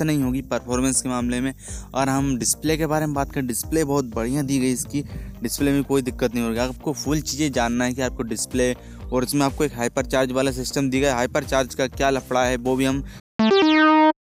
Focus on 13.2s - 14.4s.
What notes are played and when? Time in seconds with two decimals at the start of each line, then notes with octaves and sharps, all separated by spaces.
13.39 A3
13.51 G4
13.62 D#4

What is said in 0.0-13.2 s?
नहीं होगी परफॉर्मेंस के मामले में। और हम डिस्प्ले के बारे में बात करें डिस्प्ले बहुत बढ़िया दी गई इसकी डिस्प्ले में कोई दिक्कत नहीं होगी। आपको फुल चीज़ें जानना है कि आपको डिस्प्ले और इसमें आपको एक हाइपर चार्ज वाला सिस्टम दी गया हाइपर चार्ज का क्या लफड़ा है, वो भी हम